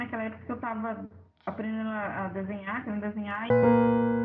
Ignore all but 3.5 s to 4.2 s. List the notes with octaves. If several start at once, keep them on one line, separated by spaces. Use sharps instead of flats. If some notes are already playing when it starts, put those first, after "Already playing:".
Already playing: A#2 B4
A#3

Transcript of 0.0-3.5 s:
naquela época que eu estava aprendendo a desenhar, querendo desenhar